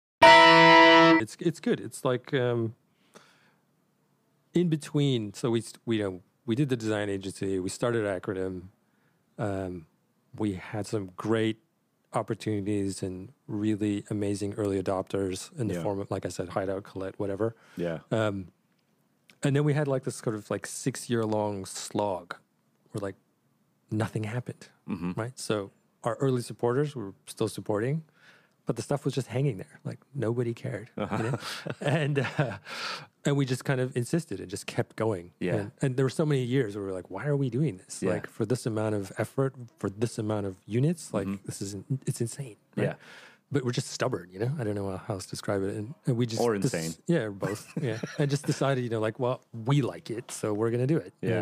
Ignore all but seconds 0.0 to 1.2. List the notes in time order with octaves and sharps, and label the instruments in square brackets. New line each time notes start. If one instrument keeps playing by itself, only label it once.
[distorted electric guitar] E4 B4 [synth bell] E5 A#5 A#6 [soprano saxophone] B5 [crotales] B6 D7